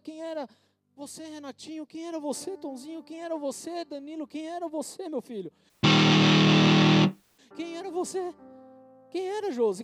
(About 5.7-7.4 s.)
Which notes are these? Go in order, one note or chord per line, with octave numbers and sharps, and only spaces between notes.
D#3 G3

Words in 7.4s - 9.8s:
Quem era você? Quem era Josi?